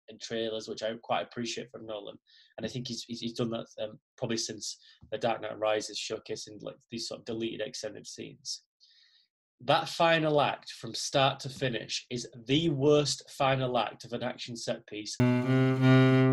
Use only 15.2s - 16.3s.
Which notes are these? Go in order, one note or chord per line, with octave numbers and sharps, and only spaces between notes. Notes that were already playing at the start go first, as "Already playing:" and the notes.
Already playing: B2
C3
C3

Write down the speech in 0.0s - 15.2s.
in trailers, which I quite appreciate from Nolan. And I think he's he's, done that um, probably since The Dark Knight Rises, showcasing like these sort of deleted extended scenes that final act from start to finish is the worst final act of an action set piece